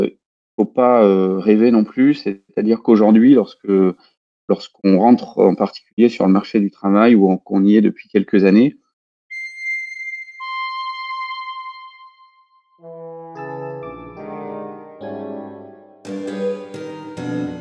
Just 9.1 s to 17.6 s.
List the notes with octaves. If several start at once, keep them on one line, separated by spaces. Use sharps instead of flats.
C7
C6
E3
C#3 G#4 A5 E6
A#1 D6
D3 D#3 G#3 G4
G#2 G3 A3 C#4 F#4 G#5
G2 A#3 D5
G4 G#4 B4 C#5 F5
D#3 A#4
F2 B2 D4 F#4 A4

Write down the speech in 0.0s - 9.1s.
faut pas euh, rêver non plus. C'est-à-dire qu'aujourd'hui, lorsque lorsqu'on rentre en particulier sur le marché du travail ou qu'on y est depuis quelques années,